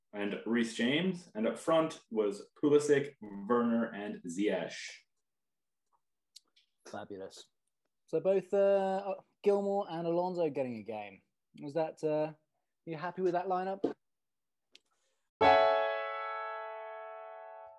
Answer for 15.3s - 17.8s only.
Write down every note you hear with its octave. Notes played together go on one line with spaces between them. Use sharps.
A4 C#5 E5 F#5 G#5